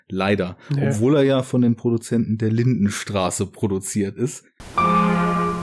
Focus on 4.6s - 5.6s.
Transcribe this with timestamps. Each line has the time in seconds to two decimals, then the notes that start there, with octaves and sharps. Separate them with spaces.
4.78 F3 G#3 D6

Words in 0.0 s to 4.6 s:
Leider. Nee. Obwohl er ja von den Produzenten der Lindenstraße produziert ist.